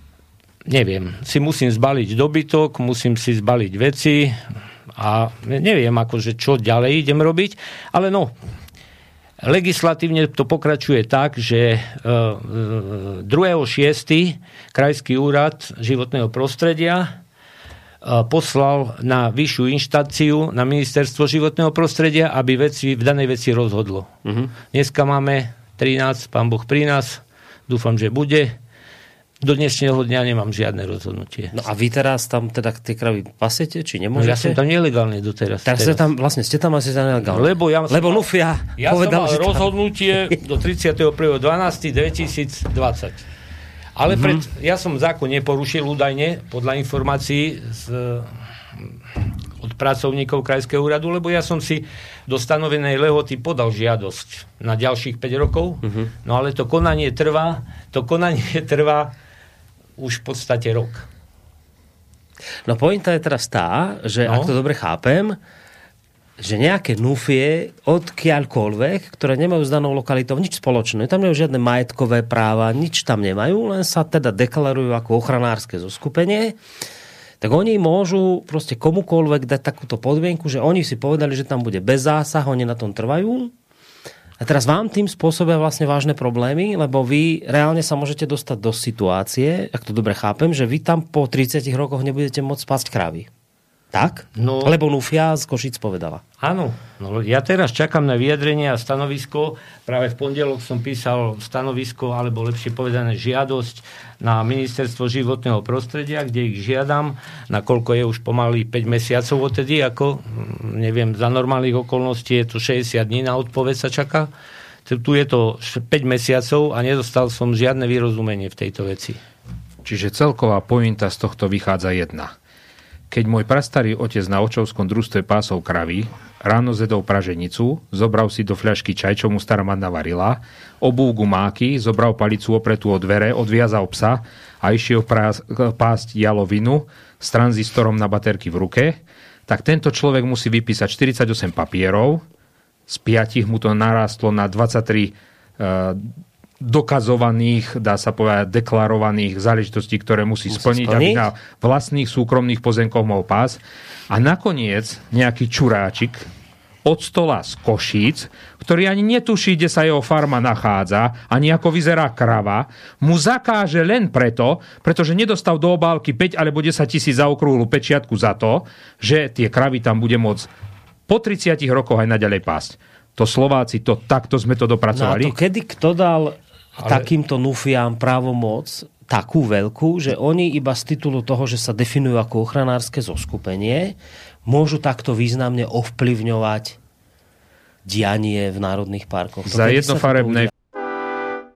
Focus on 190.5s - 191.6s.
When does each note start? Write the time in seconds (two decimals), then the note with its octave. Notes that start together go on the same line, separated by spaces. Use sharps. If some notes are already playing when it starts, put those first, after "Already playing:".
190.75 B3 D4 E4 G4 B4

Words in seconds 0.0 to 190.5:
neviem, si musím zbaliť dobytok, musím si zbaliť veci a neviem akože čo ďalej idem robiť, ale no, legislatívne to pokračuje tak, že e, e, 2.6. Krajský úrad životného prostredia e, poslal na vyššiu inštanciu, na ministerstvo životného prostredia, aby veci, v danej veci rozhodlo. Mhm. Dneska máme 13, pán Boh pri nás, dúfam, že bude. Do dnešného dňa nemám žiadne rozhodnutie. No a vy teraz tam teda tie kravy pasete, či No, nemôžete? ja som tam nelegálne doteraz. Tak ste tam, vlastne ste tam asi nelegálne. Lebo ja Lebo mal- Lufia Ja povedal, som mal že tam... rozhodnutie do 31.12.2020. Ale Mhm. pred, ja som zákon neporušil údajne, podľa informácií z, od pracovníkov Krajského úradu, lebo ja som si do stanovenej lehoty podal žiadosť na ďalších 5 rokov, Mhm. no ale to konanie trvá, to konanie trvá už v podstate rok. No pointa je teraz tá, že No. ak to dobre chápem, že nejaké nufie odkiaľkoľvek, ktoré nemajú s danou lokalitou nič spoločné, tam nemajú žiadne majetkové práva, nič tam nemajú, len sa teda deklarujú ako ochranárske zoskupenie, tak oni môžu proste komukoľvek dať takúto podmienku, že oni si povedali, že tam bude bez zásah, oni na tom trvajú. A teraz vám tým spôsobia vlastne vážne problémy, lebo vy reálne sa môžete dostať do situácie, ak to dobre chápem, že vy tam po 30 rokoch nebudete môcť spásť krávy. Tak? No. Lebo Nufia z Košic povedala. Áno, no ja teraz čakám na vyjadrenie a stanovisko. Práve v pondelok som písal stanovisko, alebo lepšie povedané žiadosť na ministerstvo životného prostredia, kde ich žiadam, nakoľko je už pomaly 5 mesiacov odtedy, ako mm, neviem, za normálnych okolností je to 60 dní na odpoveď sa čaká. Tu tu je to 5 mesiacov a nedostal som žiadne vyrozumenie v tejto veci. Čiže celková pointa z tohto vychádza jedna. Keď môj prastarý otec na očovskom družstve pásov kravy ráno zedol praženicu, zobral si do fľašky čaj, čo mu stará madna varila, obul gumáky, zobral palicu opretú od dvere, odviazal psa a išiel prás, pásť jalovinu s tranzistorom na baterky v ruke, tak tento človek musí vypísať 48 papierov, z piatich mu to narástlo na 23 e, dokazovaných, dá sa povedať, deklarovaných záležitostí, ktoré musí, Musí splniť, splniť. aby na vlastných súkromných pozemkoch mohol pás. A nakoniec nejaký čuráčik od stola z Košíc, ktorý ani netuší, kde sa jeho farma nachádza, ani ako vyzerá krava, mu zakáže len preto, pretože nedostal do obálky 5 alebo 10 tisíc za okrúhlu pečiatku za to, že tie kravy tam bude môcť po 30 rokoch aj naďalej pásť. To Slováci, to takto sme to No a dopracovali. to kedy kto dal ale... takýmto nufiám právomoc takú veľkú, že oni iba z titulu toho, že sa definujú ako ochranárske zoskupenie, môžu takto významne ovplyvňovať dianie v národných parkoch. To Za jednofarebnej?